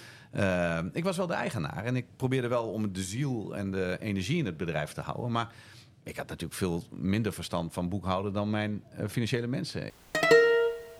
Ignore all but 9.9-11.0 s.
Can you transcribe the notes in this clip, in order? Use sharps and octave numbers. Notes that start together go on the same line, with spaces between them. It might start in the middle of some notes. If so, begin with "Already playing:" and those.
D#5
E5
A#4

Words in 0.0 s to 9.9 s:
Uh, ik was wel de eigenaar. En ik probeerde wel om de ziel en de energie in het bedrijf te houden. Maar ik had natuurlijk veel minder verstand van boekhouden dan mijn uh, financiële mensen.